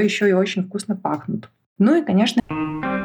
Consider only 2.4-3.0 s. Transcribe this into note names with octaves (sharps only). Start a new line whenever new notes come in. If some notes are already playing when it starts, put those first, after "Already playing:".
D#3
G3 C4